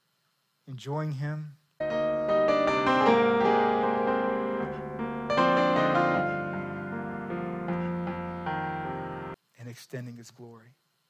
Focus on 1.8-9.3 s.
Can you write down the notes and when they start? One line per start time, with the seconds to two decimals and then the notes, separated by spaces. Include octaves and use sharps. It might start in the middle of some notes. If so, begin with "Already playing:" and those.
Already playing: D2 D#4 D#5
1.90 A#3 D#4 D#5
2.28 G3 D#4 D#5
2.48 D4 D5
2.67 C3 D4 D5
2.86 C4 C5
3.01 G#4
3.06 G#2 A#3 A#4
3.40 G4
3.45 G#2 G#3 G#4
3.83 A#3 C5
3.95 A#4
4.07 C4 C5
4.22 G3
4.60 D2
4.99 A#3
5.30 D5
5.37 F3 C4 C5
5.57 D4 D5
5.76 D3 D#4 D#5
5.95 F4 F5
6.14 G2 F4 F5
6.53 G2
6.92 A#3
7.30 F3
7.68 F2
8.07 F2
8.46 D#3
8.85 C3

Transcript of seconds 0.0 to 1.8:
enjoying Him